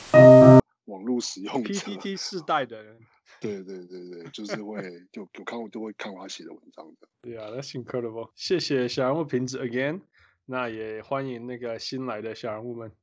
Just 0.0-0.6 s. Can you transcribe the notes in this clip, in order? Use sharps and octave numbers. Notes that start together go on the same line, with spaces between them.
C3 D#5
C3